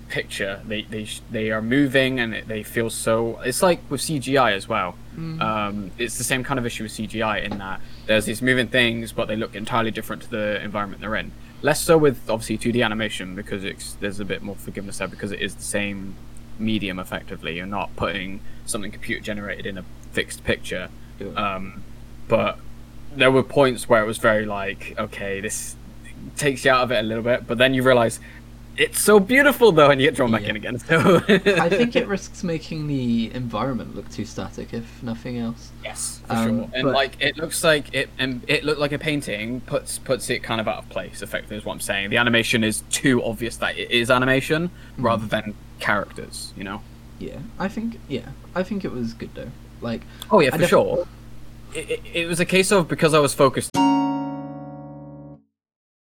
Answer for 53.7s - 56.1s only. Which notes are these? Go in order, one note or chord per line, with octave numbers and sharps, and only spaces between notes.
D2 C#4 F#5 A#5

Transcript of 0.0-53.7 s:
picture, they they they are moving and they feel so. It's like with CGI as well. Mm. Um, it's the same kind of issue with CGI in that there's these moving things, but they look entirely different to the environment they're in. Less so with obviously 2D animation because it's, there's a bit more forgiveness there because it is the same medium effectively. You're not putting something computer generated in a fixed picture. Yeah. Um, but there were points where it was very like, okay, this takes you out of it a little bit, but then you realize it's so beautiful though, and you get drawn back Yeah. in again. So I think it risks making the environment look too static, if nothing else. Yes, for Um, sure. And but- like it looks like it, and it looked like a painting puts puts it kind of out of place. Effectively, is what I'm saying. The animation is too obvious that it is animation Mm-hmm. rather than characters. You know. Yeah, I think. Yeah, I think it was good though. Like, Oh yeah, for def- sure. It, it, was a case of because I was focused